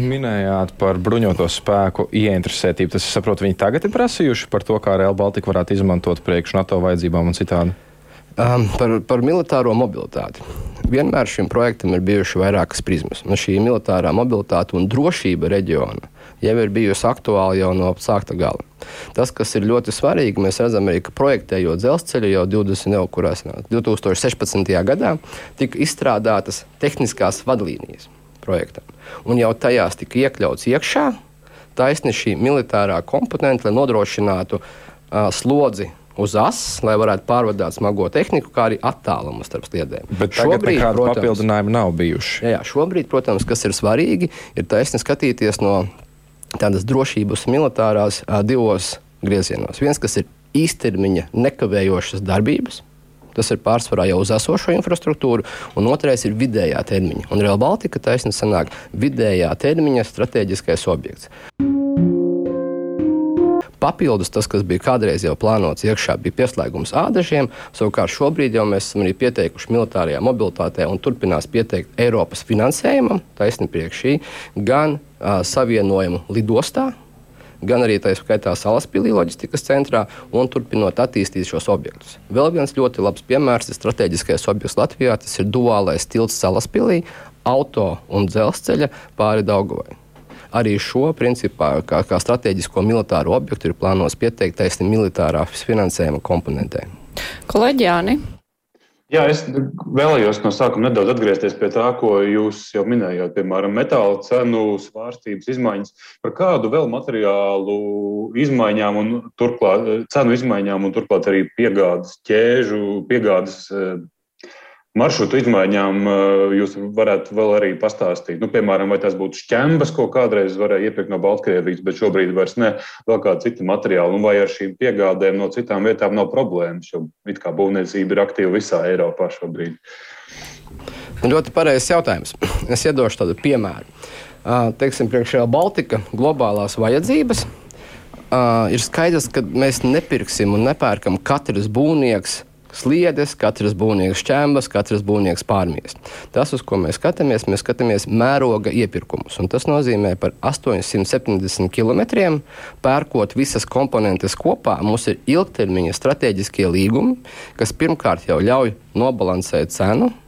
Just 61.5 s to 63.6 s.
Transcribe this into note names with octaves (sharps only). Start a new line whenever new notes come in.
C#4
F3
C5
D#4
F4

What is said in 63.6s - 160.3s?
Papildus tas, kas bija kādreiz jau plānots iekšā, bija pieslēgums ādažiem. Savukārt šobrīd jau mēs esam arī pieteikuši militārajā mobilitātē un turpinās pieteikt Eiropas finansējumam, taisnība priekš šī, gan uh, savienojumu lidostā, gan arī tā skaitā Salaspīlī loģistikas centrā un turpinot attīstīt šos objektus. Vēl viens ļoti labs piemērs ir strateģiskais objekts Latvijā. Tas ir duālais tilts Salaspīlī, auto un dzelzceļa pāri Daugavai. Arī šo principā, kā, kā strateģisko militāro objektu, ir plānots pieteikt taisni militārā finansējuma komponentē. Kolēģi Jāni, Jā, es vēlējos no sākuma nedaudz atgriezties pie tā, ko jūs jau minējāt, piemēram, metāla cenu svārstības izmaiņas. Par kādu vēl materiālu izmaiņām un turklāt cenu izmaiņām un turklāt arī piegādes ķēžu, piegādes maršrutu izmaiņām eh, jūs varētu vēl arī pastāstīt? Nu, piemēram, vai tas būtu šķembas, ko kādreiz varēja iepirkt no Baltkrievijas, bet šobrīd vairs ne, vēl kāda cita materiāla, un vai ar šīm piegādēm no citām vietām nav problēmas, jo it kā būvniecība ir aktīva visā Eiropā šobrīd. Ļoti pareizs jautājums. Es iedošu tādu piemēru. Teiksim, priekšējā Baltika globālās vajadzības ir skaidrs, ka mēs nepirksim un nepērkam katrs būvnieks sliedes, katrs būvnieks šķēmas, katrs būvnieks pārmies. Tas, uz ko mēs skatāmies, mēs skatāmies mēroga iepirkumus. Tas nozīmē, ka par 870 km pērkot visas komponentes kopā, mums ir ilgtermiņa strateģiskie līgumi, kas pirmkārt jau ļauj nobalansēt cenu